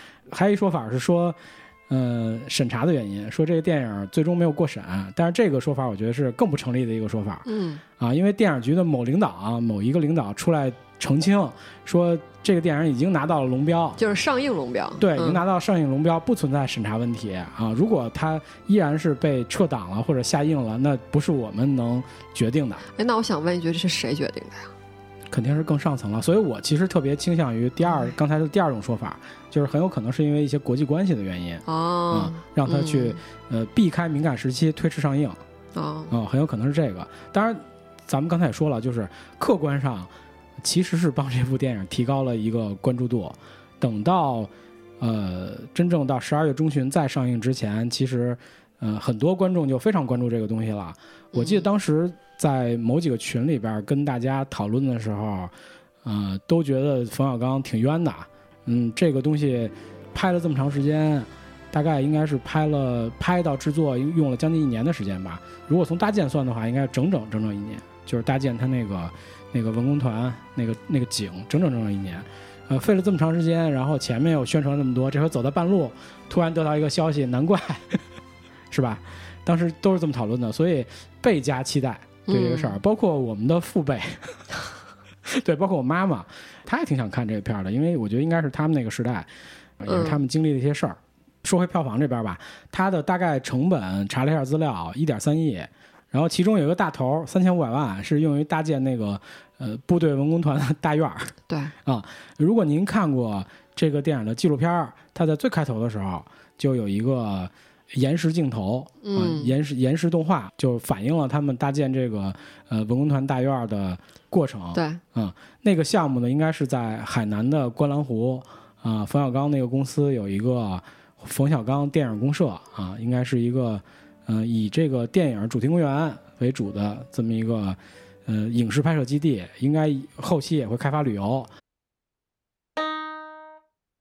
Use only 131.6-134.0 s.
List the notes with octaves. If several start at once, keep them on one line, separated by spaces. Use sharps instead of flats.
D#4